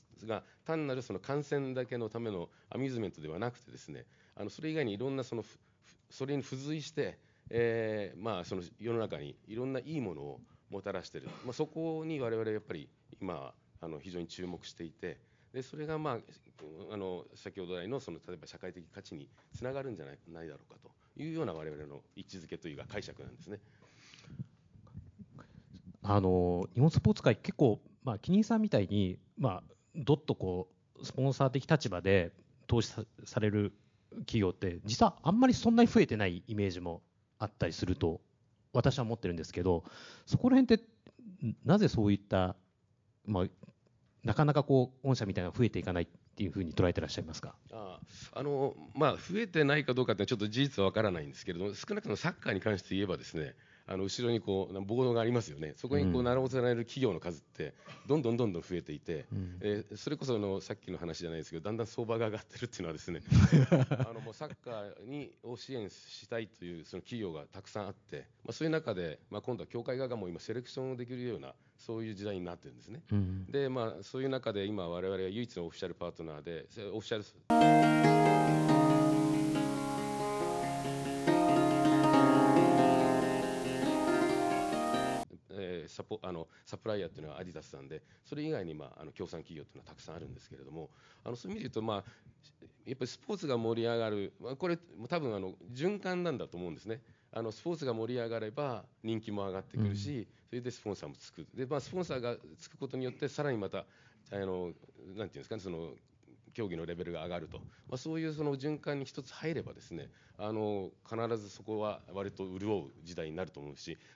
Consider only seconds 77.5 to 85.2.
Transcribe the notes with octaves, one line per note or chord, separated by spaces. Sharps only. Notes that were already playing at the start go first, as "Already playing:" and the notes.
Already playing: A#3 D#4
D#3 C5
A#3 A#4
D#3 G#4
G3 C5
D#3
C#3 D#4
G#3
G#3
G#3
G#3 C#4
G#3
G#3
G#3
F3
C#3
C#3
C#3
F3 D#4
C#3
F4
C#3
D#4
C#3
D#4
C3 C#4
G#3
F3
C3
G#3
C3
C3
C3
C3 C#4 D#4
G3 F4
G4
F4
C3 G4
G3 C#5
A#3 D#5
C3 G5